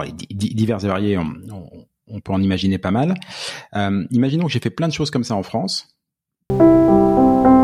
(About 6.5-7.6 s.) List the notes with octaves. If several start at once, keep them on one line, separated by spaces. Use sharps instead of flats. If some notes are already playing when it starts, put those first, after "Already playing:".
Already playing: C3 G3
E4
G3
C4
C4